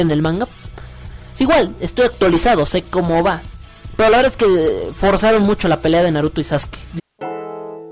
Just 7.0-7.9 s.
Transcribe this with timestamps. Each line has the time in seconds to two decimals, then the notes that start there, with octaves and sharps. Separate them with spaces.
7.21 E3 G#3 A4 C5 E5 F#5 B5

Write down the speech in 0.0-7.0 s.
en el manga. igual, estoy actualizado, sé cómo va. Pero la verdad es que forzaron mucho la pelea de Naruto y Sasuke.